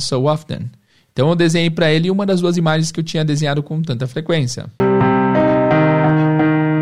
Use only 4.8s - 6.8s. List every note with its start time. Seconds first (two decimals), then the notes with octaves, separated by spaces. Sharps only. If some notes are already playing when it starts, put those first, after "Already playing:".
Already playing: C3 G3
5.01 C3
5.35 D#4
5.71 D#3
6.04 D#3
6.39 D#3